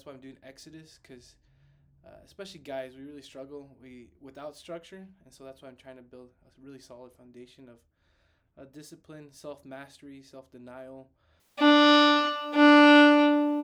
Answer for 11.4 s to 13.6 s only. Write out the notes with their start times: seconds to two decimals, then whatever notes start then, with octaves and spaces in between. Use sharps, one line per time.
11.59 D4
12.55 D4